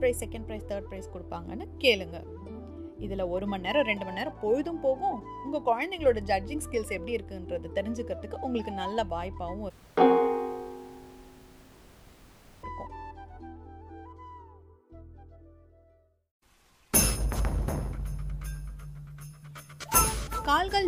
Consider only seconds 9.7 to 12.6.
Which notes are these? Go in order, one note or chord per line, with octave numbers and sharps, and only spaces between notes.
C4 F#4 G#4 A#4